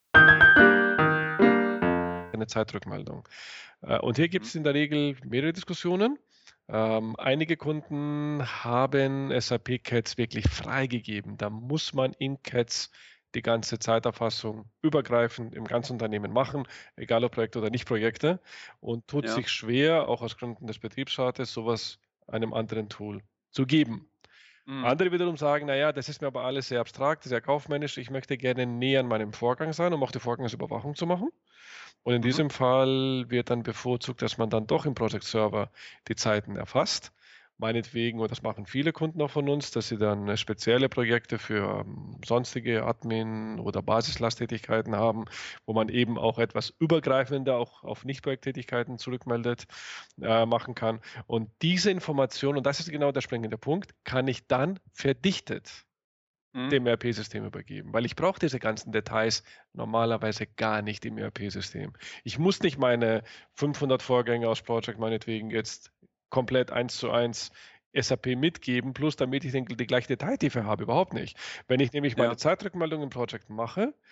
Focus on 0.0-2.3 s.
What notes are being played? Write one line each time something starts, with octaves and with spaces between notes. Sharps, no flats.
D#3 G6
G#6
G6
G3 A#3 D4 F#6
D#3
G3 A#3 D4
F2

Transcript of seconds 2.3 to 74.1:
eine Zeitrückmeldung? Äh, und hier gibt es in der Regel mehrere Diskussionen. Ähm, einige Kunden haben SAP Cats wirklich freigegeben. Da muss man in Cats die ganze Zeiterfassung übergreifend im ganzen Unternehmen machen, egal ob Projekte oder nicht Projekte, und tut ja. sich schwer, auch aus Gründen des Betriebsrates, sowas einem anderen Tool zu geben. Mhm. Andere wiederum sagen, naja, das ist mir aber alles sehr abstrakt, sehr kaufmännisch, ich möchte gerne näher an meinem Vorgang sein, um auch die Vorgangsüberwachung zu machen. Und in mhm. diesem Fall wird dann bevorzugt, dass man dann doch im Project Server die Zeiten erfasst meinetwegen, und das machen viele Kunden auch von uns, dass sie dann äh, spezielle Projekte für ähm, sonstige Admin- oder Basislasttätigkeiten haben, wo man eben auch etwas übergreifender auch auf Nicht-Projekttätigkeiten zurückmeldet, äh, machen kann. Und diese Information, und das ist genau der springende Punkt, kann ich dann verdichtet mhm. dem ERP-System übergeben, weil ich brauche diese ganzen Details normalerweise gar nicht im ERP-System. Ich muss nicht meine 500 Vorgänge aus Project meinetwegen jetzt komplett eins zu eins SAP mitgeben, plus damit ich den, die gleiche Detailtiefe habe, überhaupt nicht. Wenn ich nämlich meine ja. Zeitrückmeldung im Projekt mache,